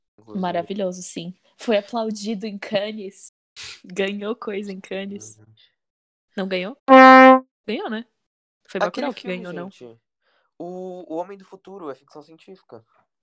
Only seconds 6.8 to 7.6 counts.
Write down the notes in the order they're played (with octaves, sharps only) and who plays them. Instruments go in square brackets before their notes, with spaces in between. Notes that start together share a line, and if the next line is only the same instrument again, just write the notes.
[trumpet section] C4